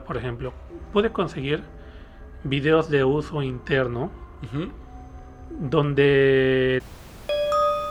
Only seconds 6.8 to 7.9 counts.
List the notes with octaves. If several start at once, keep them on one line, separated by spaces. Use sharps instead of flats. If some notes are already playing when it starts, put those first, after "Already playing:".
D5
D#6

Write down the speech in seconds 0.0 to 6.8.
por ejemplo, pude conseguir videos de uso interno donde